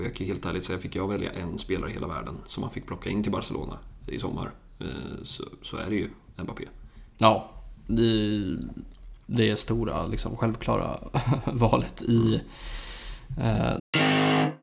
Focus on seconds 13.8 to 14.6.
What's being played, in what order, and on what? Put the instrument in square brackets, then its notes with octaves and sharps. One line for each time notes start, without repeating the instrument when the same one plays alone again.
[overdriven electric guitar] D#3 C4